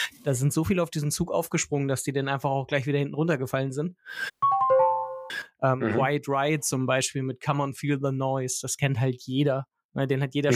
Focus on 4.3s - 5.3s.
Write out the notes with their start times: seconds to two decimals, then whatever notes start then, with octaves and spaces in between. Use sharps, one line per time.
4.42 C#6
4.52 G5
4.61 C6
4.70 C5
4.79 A5